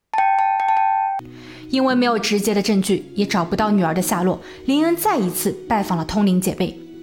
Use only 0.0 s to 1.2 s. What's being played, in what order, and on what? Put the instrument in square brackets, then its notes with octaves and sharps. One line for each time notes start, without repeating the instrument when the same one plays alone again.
[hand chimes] A5
G5
A5
G5
A5
G5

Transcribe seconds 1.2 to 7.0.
因为没有直接的证据，也找不到女儿的下落，林恩再一次拜访了通灵姐妹。